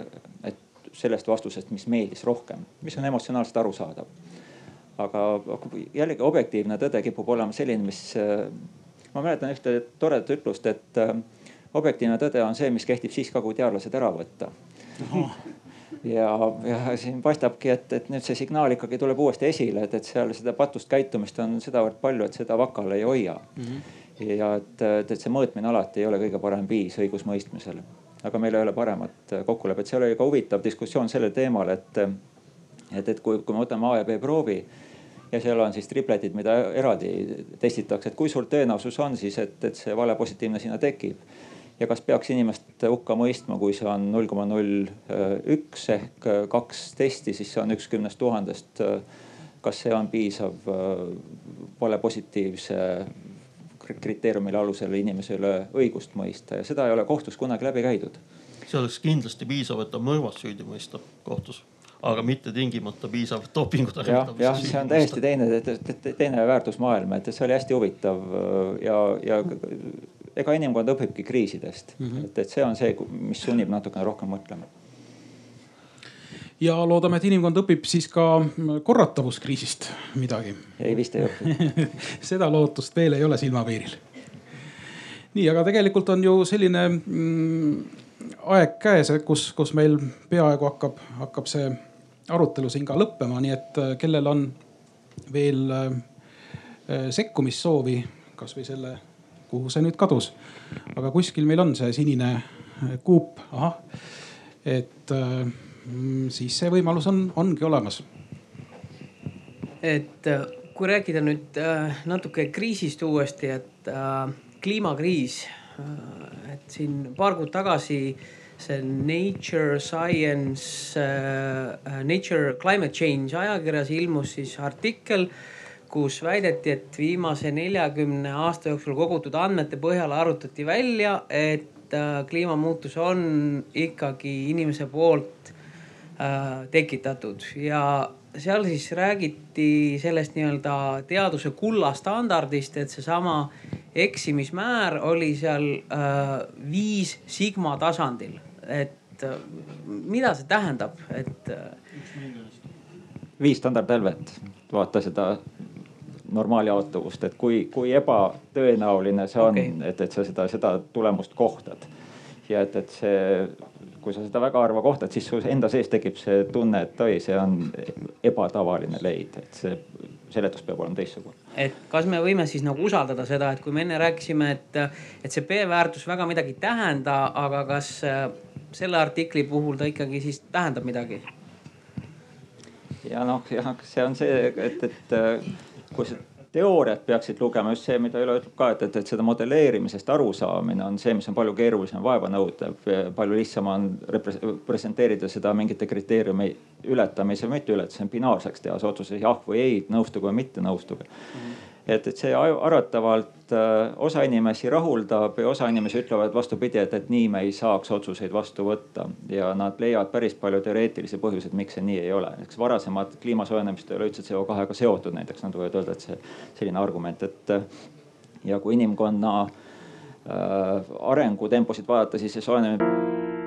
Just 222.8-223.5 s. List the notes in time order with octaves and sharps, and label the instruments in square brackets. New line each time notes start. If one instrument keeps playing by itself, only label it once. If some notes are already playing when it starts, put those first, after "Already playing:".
Already playing: [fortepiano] F3 A#3 E4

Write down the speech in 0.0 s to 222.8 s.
et sellest vastusest, mis meeldis rohkem, mis on emotsionaalselt arusaadav. aga jällegi objektiivne tõde kipub olema selline, mis ma mäletan ühte toredat ütlust, et äh, objektiivne tõde on see, mis kehtib siis ka, kui teadlased ära võtta. ja, ja siin paistabki, et, et nüüd see signaal ikkagi tuleb uuesti esile, et, et seal seda patust käitumist on sedavõrd palju, et seda vakal ei hoia mm. -hmm. ja et, et, et see mõõtmine alati ei ole kõige parem viis õigusmõistmisel. aga meil ei ole paremat kokkulepet, seal oli ka huvitav diskussioon sellel teemal, et, et, et kui, kui me võtame A ja B proovi ja seal on siis tripletid, mida eraldi testitakse, et kui suur tõenäosus on siis, et, et see vale positiivne sinna tekib. ja kas peaks inimest hukka mõistma, kui see on null koma null üks ehk kaks testi, siis see on üks kümnest tuhandest. kas see on piisav vale positiivse kriteeriumile alusel inimese üle õigust mõista ja seda ei ole kohtus kunagi läbi käidud. see oleks kindlasti piisav, et ta mõrvas süüdi mõista kohtus aga mitte tingimata piisav dopingu tarvitamiseks. jah, see on täiesti teine, teine väärtusmaailm, et see oli hästi huvitav ja, ja ega inimkond õpibki kriisidest mm, -hmm. et, et see on see, mis sunnib natukene rohkem mõtlema ja loodame, et inimkond õpib siis ka korratavuskriisist midagi. ei, vist ei õpi seda lootust veel ei ole silmapiiril. nii, aga tegelikult on ju selline mm, aeg käes, kus, kus meil peaaegu hakkab, hakkab see arutelu siin ka lõppema, nii et äh, kellel on veel äh, äh, sekkumissoovi, kasvõi selle, kuhu see nüüd kadus. aga kuskil meil on see sinine kuup, ahah. et mm, siis see võimalus on, ongi olemas. et kui rääkida nüüd natuke kriisist uuesti, et kliimakriis, et siin paar kuud tagasi see Nature Science äh,, Nature Climate Change ajakirjas ilmus siis artikkel, kus väideti, et viimase neljakümne aasta jooksul kogutud andmete põhjal arvutati välja, et äh, kliimamuutus on ikkagi inimese poolt äh, tekitatud. Ja seal siis räägiti sellest nii-öelda teaduse kullastandardist, et seesama eksimismäär oli seal äh, viis sigma tasandil, et äh, mida see tähendab, et äh,? viis standardhälvet, vaata seda normaaljaotuvust, et kui, kui ebatõenäoline see on okay., et, et sa seda, seda tulemust kohtad. ja et, et see, kui sa seda väga harva kohtad, siis su enda sees tekib see tunne, et oi, see on ebatavaline leid, et see seletus peab olema teistsugune. et kas me võime siis nagu usaldada seda, et kui me enne rääkisime, et, et see B-väärtus väga midagi ei tähenda, aga kas äh, selle artikli puhul ta ikkagi siis tähendab midagi? ja noh, jah, see on see, et, et kui sa teooriat peaksid lugema, just see, mida Ülo ütleb ka, et, et, et seda modelleerimisest arusaamine on see, mis on palju keerulisem, vaevanõudev. palju lihtsam on representeerida seda mingite kriteeriumi ületamise või mitte ületamise, binaarseks teha see otsus jah või ei, nõustuge või mitte nõustuge mm. -hmm et, et see arvatavalt äh, osa inimesi rahuldab ja osa inimesi ütlevad vastupidi, et, et nii me ei saaks otsuseid vastu võtta. ja nad leiavad päris palju teoreetilisi põhjuseid, miks see nii ei ole. näiteks varasemad kliima soojenemist ei ole üldse CO2-ga seotud, näiteks nad võivad öelda, et see selline argument, et ja kui inimkonna Äh, arengutemposid vaadata, siis see soojenemine